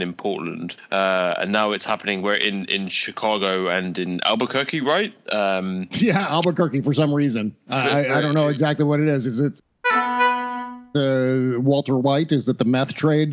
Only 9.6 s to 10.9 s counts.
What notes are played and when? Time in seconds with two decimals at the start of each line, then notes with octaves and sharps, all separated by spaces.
9.85 B4
9.91 B3 A4
10.19 B4